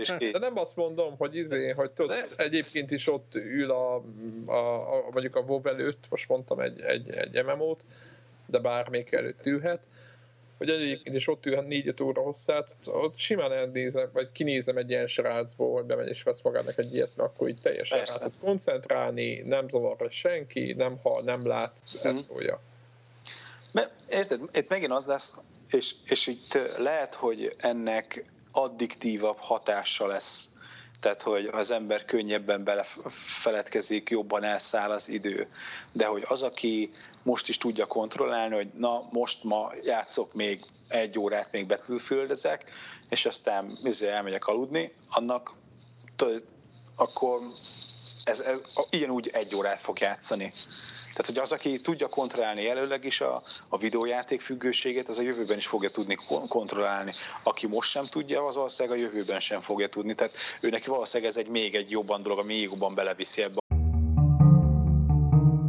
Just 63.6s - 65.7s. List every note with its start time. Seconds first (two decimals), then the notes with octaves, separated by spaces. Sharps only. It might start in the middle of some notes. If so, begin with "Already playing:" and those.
63.71 D#2
63.93 D#2
64.17 D3
64.40 D3 F3
64.62 D2
64.87 D2
65.09 D3
65.32 D3 D#3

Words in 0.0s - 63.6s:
De nem azt mondom, hogy izé, hogy tudod, egyébként is ott ül a, a, a mondjuk a WoW előtt, most mondtam egy, egy, egy MMO-t, de bármelyik előtt ülhet, hogy egyébként is ott ülhet 4 óra hosszát, ott simán elnézem, vagy kinézem egy ilyen srácból, hogy bemegy és vesz magának egy ilyet, mert akkor így teljesen rá tud koncentrálni, nem zavar senki, nem hal, nem lát, mm. ezt tolja. Mert, érted, itt megint az lesz, és, és itt lehet, hogy ennek addiktívabb hatása lesz tehát hogy az ember könnyebben belefeledkezik, jobban elszáll az idő. De hogy az, aki most is tudja kontrollálni, hogy na, most ma játszok még egy órát, még betülfüldezek, és aztán izé elmegyek aludni, annak akkor ez, ez ilyen úgy egy órát fog játszani. Tehát, hogy az, aki tudja kontrollálni előleg is a, a videójáték függőségét, az a jövőben is fogja tudni kontrollálni. Aki most sem tudja, az valószínűleg a jövőben sem fogja tudni. Tehát ő neki valószínűleg ez egy még egy jobban dolog, ami még jobban beleviszi ebbe